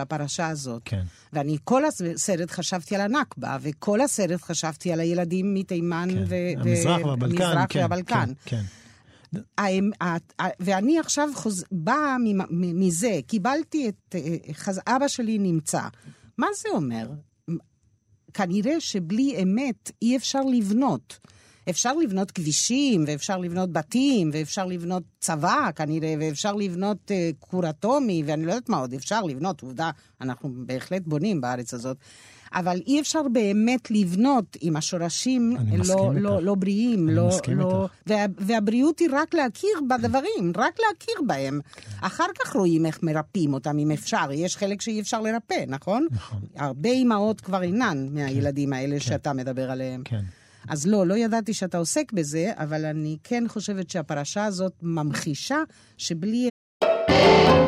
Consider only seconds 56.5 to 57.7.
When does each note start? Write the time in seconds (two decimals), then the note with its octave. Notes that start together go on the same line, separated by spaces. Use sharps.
56.82 A#4 E5
57.09 E2 D4 G4 C5 C#5
57.23 G3 F4 A4
57.47 B3 C#4 C5